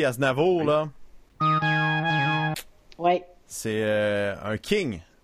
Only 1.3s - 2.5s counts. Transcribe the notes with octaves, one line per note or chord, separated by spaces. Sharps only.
D#3 D#6
D#3 G#5
E3 G#5
D#3
C#3
D#3